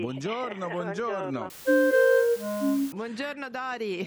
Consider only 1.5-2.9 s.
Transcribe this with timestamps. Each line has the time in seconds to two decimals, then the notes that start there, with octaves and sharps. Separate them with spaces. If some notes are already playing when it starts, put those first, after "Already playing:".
1.67 D4 C5
1.92 A#4 C5
2.38 G#3
2.60 C#4